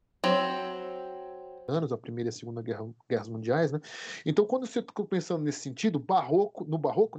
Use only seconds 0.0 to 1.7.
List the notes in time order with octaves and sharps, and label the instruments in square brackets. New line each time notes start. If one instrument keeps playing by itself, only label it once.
[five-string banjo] F#3 C4